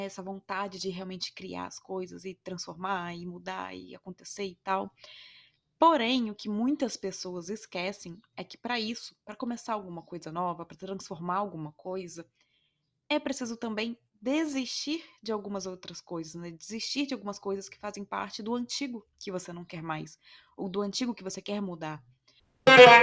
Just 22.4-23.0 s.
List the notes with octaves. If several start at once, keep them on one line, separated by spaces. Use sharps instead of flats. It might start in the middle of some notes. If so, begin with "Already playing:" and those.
C4
B3
A#3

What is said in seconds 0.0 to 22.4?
Essa vontade de realmente criar as coisas e transformar e mudar e acontecer e tal. Porém, o que muitas pessoas esquecem é que para isso, para começar alguma coisa nova, para transformar alguma coisa, é preciso também desistir de algumas outras coisas, né? Desistir de algumas coisas que fazem parte do antigo que você não quer mais, ou do antigo que você quer mudar,